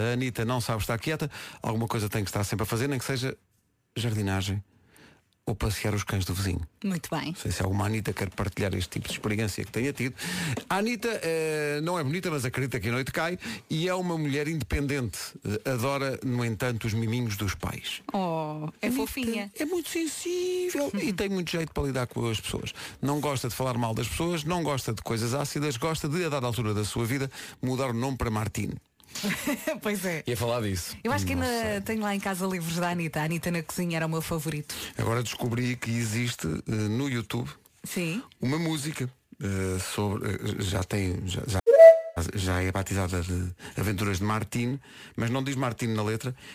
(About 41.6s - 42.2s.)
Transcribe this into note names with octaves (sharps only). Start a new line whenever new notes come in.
A#4
C#5
E5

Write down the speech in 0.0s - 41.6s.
A Anitta não sabe estar quieta. Alguma coisa tem que estar sempre a fazer, nem que seja jardinagem ou passear os cães do vizinho. Muito bem. Não sei se alguma Anitta quer partilhar este tipo de experiência que tenha tido. A Anitta eh, não é bonita, mas acredita que a noite cai e é uma mulher independente. Eh, adora, no entanto, os miminhos dos pais. Oh, é fofinha. É muito sensível e tem muito jeito para lidar com as pessoas. Não gosta de falar mal das pessoas, não gosta de coisas ácidas, gosta de, a dada altura da sua vida, mudar o nome para Martine. pois é. Ia falar disso. Eu acho que ainda tenho lá em casa livros da Anitta. A Anitta na cozinha era o meu favorito. Agora descobri que existe eh, no YouTube Sim. uma música eh, sobre eh, já tem já,